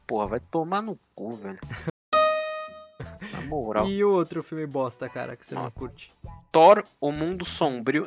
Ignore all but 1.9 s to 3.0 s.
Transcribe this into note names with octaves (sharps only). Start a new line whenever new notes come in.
D#5